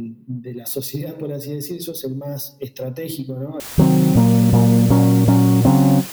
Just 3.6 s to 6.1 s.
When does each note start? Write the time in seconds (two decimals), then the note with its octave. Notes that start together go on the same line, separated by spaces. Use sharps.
3.78 C3 D#3 F#3 C4
4.15 A#2 F#3 A#3
4.52 A#2 F#3 A#3
4.90 A#2 F#3 C#4
5.27 A#2 F#3 C#4
5.65 C#3 F#3 C4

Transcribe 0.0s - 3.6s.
de la sociedad, por así decir, sos el más estratégico, ¿no?